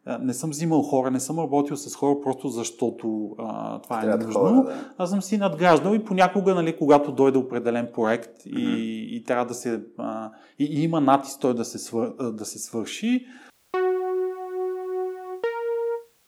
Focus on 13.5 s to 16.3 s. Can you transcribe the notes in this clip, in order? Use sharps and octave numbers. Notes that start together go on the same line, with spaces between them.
F#4
A#4